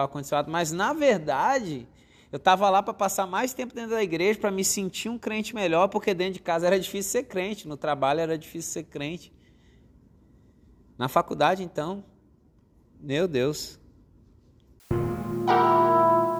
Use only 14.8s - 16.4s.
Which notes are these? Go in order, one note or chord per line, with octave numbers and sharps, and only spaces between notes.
A#2 D#3 G#3 F4
E4 G4 A#4 F#5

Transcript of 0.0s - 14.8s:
o ar-condicionado, mas na verdade eu estava lá para passar mais tempo dentro da igreja, para me sentir um crente melhor, porque dentro de casa era difícil ser crente, no trabalho era difícil ser crente. Na faculdade, então, meu Deus,